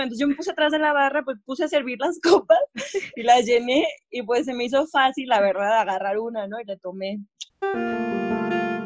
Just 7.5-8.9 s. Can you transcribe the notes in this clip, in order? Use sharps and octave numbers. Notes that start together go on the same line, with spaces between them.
G4
A#3 F4
A3
G3
A3
F4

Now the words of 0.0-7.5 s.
Entonces yo me puse atrás de la barra, pues puse a servir las copas y las llené, y pues se me hizo fácil, la verdad, agarrar una, ¿no? Y le tomé.